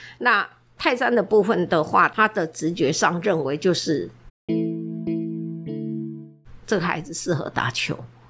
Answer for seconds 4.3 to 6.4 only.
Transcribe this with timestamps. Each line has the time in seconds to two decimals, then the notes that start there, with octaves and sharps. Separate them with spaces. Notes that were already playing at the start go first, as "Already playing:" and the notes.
4.49 E3 A3 E4
5.07 E3 A3 E4
5.66 D3 A3 E4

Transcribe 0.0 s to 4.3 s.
那泰山的部分的话，他的直觉上认为就是